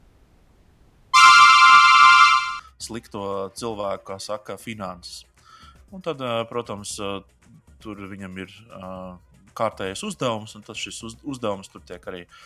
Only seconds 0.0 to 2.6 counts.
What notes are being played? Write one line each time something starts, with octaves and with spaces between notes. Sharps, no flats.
C6 D6 E6 F6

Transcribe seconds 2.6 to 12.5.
slikto cilvēku, kā saka, finanses. Un tad, uh, protams, uh, tur viņam ir uh, kārtējais uzdevums, un tas šis uz, uzdevums tur tiek arī